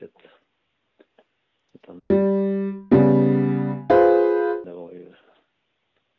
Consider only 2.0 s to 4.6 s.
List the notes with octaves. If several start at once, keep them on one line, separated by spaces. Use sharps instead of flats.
G3
C#3 G3 B3
F4 G#4 B4 C5